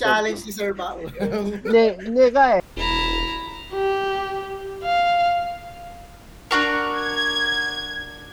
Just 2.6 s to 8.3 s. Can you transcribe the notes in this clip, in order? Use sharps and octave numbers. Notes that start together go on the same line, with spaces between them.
E1 E4 A#5
G4
F5
D4 F#4 A#4
G#6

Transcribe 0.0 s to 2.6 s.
challenge ni Sir Pao. Hindi, hindi kaya